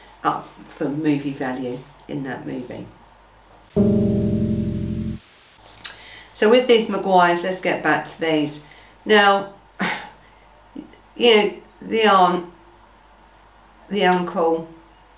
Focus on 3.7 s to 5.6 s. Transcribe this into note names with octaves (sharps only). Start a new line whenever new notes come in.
F1 A2 G3 G#3